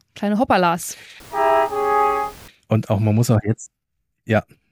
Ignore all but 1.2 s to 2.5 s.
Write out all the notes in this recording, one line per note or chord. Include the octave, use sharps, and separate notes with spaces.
E4 G4 G#4 E5 A#5
C#4 G4 G#4